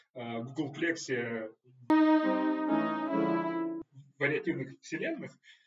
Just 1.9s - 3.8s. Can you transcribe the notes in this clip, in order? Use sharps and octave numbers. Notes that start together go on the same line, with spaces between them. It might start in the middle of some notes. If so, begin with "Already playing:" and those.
Already playing: D#4
G3 C4
E3 A3 C#4 D#4
D3 F3 G#3 C#4 E4